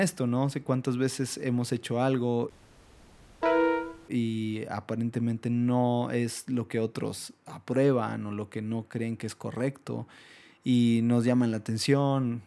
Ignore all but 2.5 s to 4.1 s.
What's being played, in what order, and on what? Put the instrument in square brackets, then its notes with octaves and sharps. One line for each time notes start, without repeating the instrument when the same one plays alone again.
[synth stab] E4 B4 [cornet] A#4